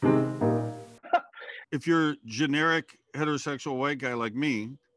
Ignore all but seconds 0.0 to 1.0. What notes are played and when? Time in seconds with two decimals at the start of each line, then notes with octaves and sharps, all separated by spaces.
0.02 C3 D#3 G#3 C4
0.41 A#2 G3 A#3 D#4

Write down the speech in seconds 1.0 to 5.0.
if you're generic heterosexual white guy like me,